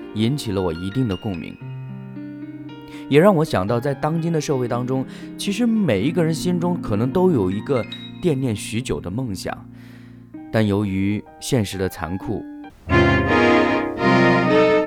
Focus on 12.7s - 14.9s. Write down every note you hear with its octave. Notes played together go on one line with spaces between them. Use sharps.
E2 G#2 C3 C#4 F4
B3 C#4 D#4 F4 G#4 A#4
C3 F#3 G3 F4 A#4 D#5
D#4 A4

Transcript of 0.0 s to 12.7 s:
引起了我一定的共鸣，也让我想到，在当今的社会当中，其实每一个人心中可能都有一个惦念许久的梦想，但由于现实的残酷，